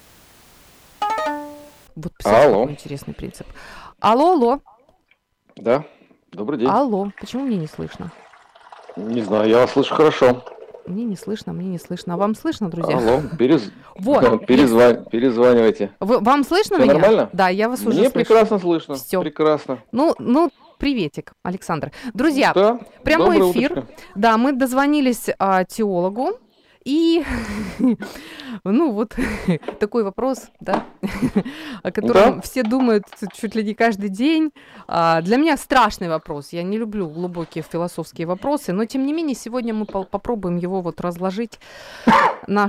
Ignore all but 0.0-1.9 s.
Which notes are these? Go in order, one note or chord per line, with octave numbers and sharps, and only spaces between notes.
G#4
A4
D#5
D4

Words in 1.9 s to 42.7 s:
Вот алло. интересный принцип. Алло, алло. Да, добрый день. Алло, почему мне не слышно? Не знаю, я вас слышу хорошо. Мне не слышно, мне не слышно. А вам слышно, друзья? Алло, перез... вот, перезвон... перезванивайте. Вы, вам слышно Все меня? нормально? Да, я вас Мне уже слышу. прекрасно слышно. Все. Прекрасно. Ну, ну, приветик, Александр. Друзья, Да, прямой эфир. утречко. Да, мы дозвонились а, теологу. И, ну, вот такой вопрос, да, о котором Да. все думают чуть ли не каждый день. А, Для меня страшный вопрос. Я не люблю глубокие философские вопросы, но тем не менее сегодня мы по- попробуем его вот разложить на